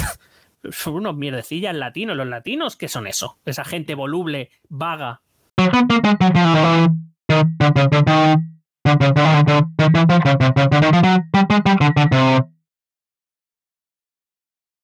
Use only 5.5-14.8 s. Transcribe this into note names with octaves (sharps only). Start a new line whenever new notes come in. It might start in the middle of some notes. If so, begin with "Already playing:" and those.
F#3
B3
A#3
G#3
F#3
F3
E3
D#3
E3
D#3
D3
C#3
D3
D#3
D3
C#3
D3
D#3
D3
D3
D#3
E3
F3
C#3
C3
C#3
D3
D#3
F3
F#3
G3
G#3
G3
D3
D3
C3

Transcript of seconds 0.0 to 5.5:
son unos mierdecillas latinos. Los latinos, ¿qué son eso? Esa gente voluble, vaga.